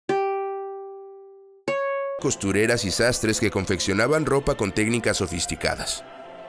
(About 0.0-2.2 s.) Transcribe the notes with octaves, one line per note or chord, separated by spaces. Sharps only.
G4
C#5